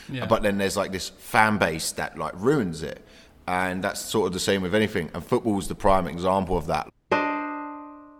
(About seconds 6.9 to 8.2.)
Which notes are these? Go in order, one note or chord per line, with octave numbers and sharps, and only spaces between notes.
D4 C5 D#5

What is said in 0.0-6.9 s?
Yeah. But then there's like this fan base that like ruins it and that's sort of the same with anything. And football's the prime example of that.